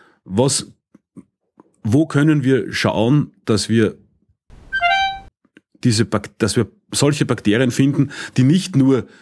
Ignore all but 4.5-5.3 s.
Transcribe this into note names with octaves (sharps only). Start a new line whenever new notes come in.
G6
F5
G5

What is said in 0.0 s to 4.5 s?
Was, wo können wir schauen, dass wir